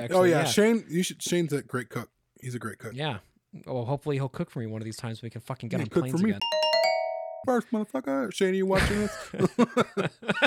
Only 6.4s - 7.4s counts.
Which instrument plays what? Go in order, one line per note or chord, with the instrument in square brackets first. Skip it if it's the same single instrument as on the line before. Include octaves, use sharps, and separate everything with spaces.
[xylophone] A#5
D#5
A#5
E5
F#5